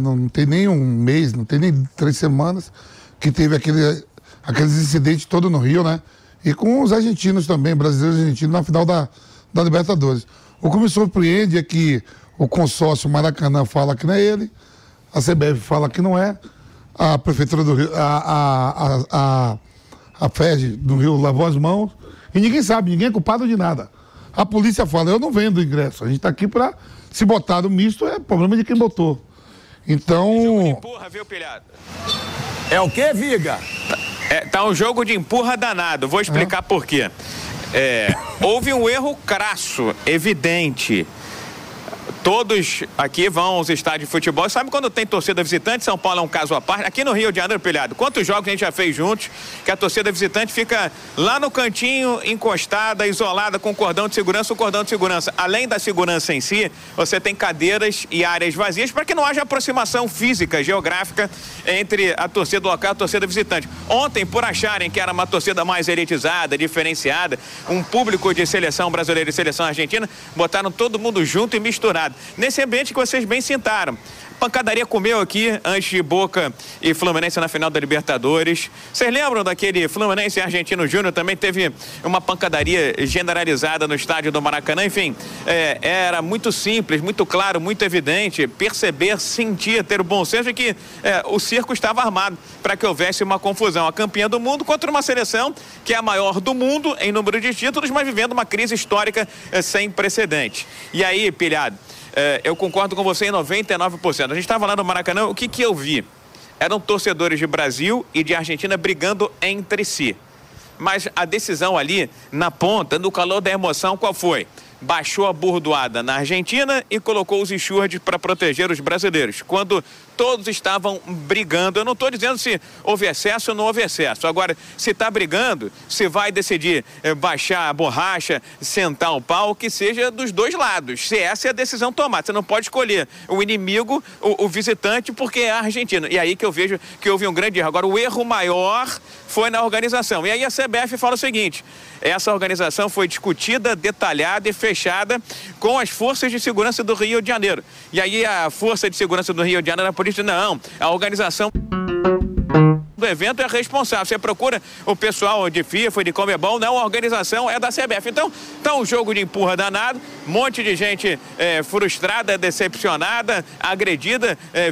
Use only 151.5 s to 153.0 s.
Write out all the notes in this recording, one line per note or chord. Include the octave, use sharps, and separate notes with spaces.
A3
F#3
F3
F#3
F#3
F3
C#3
D#3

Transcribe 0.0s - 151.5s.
Não tem nem um mês, não tem nem três semanas que teve aquele, aqueles incidentes todo no Rio, né? E com os argentinos também, brasileiros e argentinos, na final da, da Libertadores. O que me surpreende é que o consórcio Maracanã fala que não é ele, a CBF fala que não é, a Prefeitura do Rio, a, a, a, a, a FED do Rio lavou as mãos e ninguém sabe, ninguém é culpado de nada. A polícia fala, eu não vendo ingresso, a gente está aqui para se botar no misto, é problema de quem botou. Então. Empurra, viu, pilhado? É o que, Viga? É, tá um jogo de empurra danado. Vou explicar é. por quê. É, houve um erro crasso, evidente Todos aqui vão aos estádios de futebol. Sabe quando tem torcida visitante? São Paulo é um caso à parte. Aqui no Rio de Janeiro, Pilhado, quantos jogos a gente já fez juntos que a torcida visitante fica lá no cantinho, encostada, isolada, com cordão de segurança, o cordão de segurança. Além da segurança em si, você tem cadeiras e áreas vazias para que não haja aproximação física, geográfica entre a torcida local e a torcida visitante. Ontem, por acharem que era uma torcida mais elitizada, diferenciada, um público de seleção brasileira e seleção argentina, botaram todo mundo junto e misturado nesse ambiente que vocês bem sentaram. Pancadaria comeu aqui antes de Boca e Fluminense na final da Libertadores. Vocês lembram daquele Fluminense Argentino Júnior? Também teve uma pancadaria generalizada no estádio do Maracanã. Enfim, é, era muito simples, muito claro, muito evidente perceber, sentir, ter o bom senso de que é, o circo estava armado para que houvesse uma confusão. A campeã do mundo contra uma seleção que é a maior do mundo em número de títulos, mas vivendo uma crise histórica é, sem precedentes. E aí, pilhado? É, eu concordo com você em 99%. A gente estava lá no Maracanã, o que, que eu vi? Eram torcedores de Brasil e de Argentina brigando entre si. Mas a decisão ali, na ponta, no calor da emoção, qual foi? Baixou a burdoada na Argentina e colocou os enxurdes para proteger os brasileiros. Quando todos estavam brigando, eu não estou dizendo se houve excesso ou não houve excesso. Agora, se está brigando, se vai decidir eh, baixar a borracha, sentar o pau, que seja dos dois lados. Se essa é a decisão tomada, você não pode escolher o inimigo, o, o visitante, porque é a Argentina. E aí que eu vejo que houve um grande erro. Agora, o erro maior foi na organização. E aí a CBF fala o seguinte: essa organização foi discutida, detalhada e fechada com as forças de segurança do Rio de Janeiro. E aí a Força de Segurança do Rio de Janeiro, a polícia, não, a organização